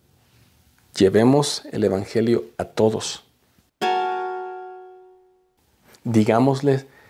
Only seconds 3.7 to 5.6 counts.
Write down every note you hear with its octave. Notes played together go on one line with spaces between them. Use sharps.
F#4 A#4 G#5 A5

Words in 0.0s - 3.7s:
llevemos el Evangelio a todos.